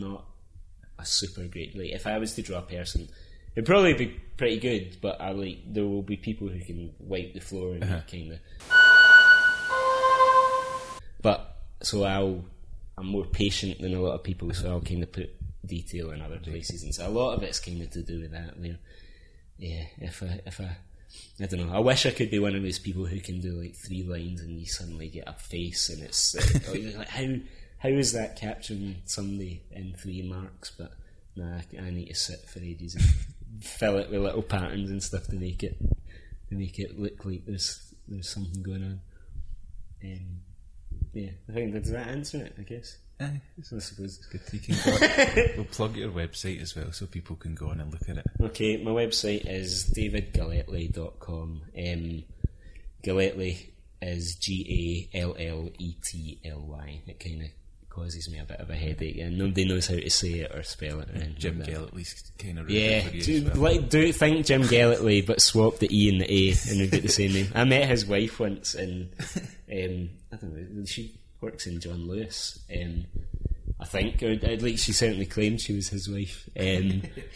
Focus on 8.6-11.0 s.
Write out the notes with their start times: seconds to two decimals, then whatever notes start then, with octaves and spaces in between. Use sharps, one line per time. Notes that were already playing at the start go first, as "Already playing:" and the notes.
8.72 F#6
9.71 C5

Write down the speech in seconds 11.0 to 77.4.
But so I'll I'm more patient than a lot of people, so I'll kind of put detail in other places, and so a lot of it's kind of to do with that. Where yeah, if I if I I don't know. I wish I could be one of those people who can do like three lines and you suddenly get a face, and it's like, like how how is that capturing somebody in three marks? But nah, I, need to sit for ages and fill it with little patterns and stuff to make it to make it look like there's there's something going on. Um, yeah, I think does that answer it? I guess. Aye, I suppose. good. You can go, we'll plug your website as well so people can go on and look at it. Okay, my website is davidgalletly.com. Um, Galletly is G A L L E T L Y. It kind of causes me a bit of a headache, and nobody knows how to say it or spell it. Or Jim like. Gale at least kind of Yeah, for you do, as well. like, do think Jim Gellatly, but swap the E and the A, and we get the same name. I met his wife once, and um, I don't know. She works in John Lewis. Um, I think, or at least she certainly claimed she was his wife. Um,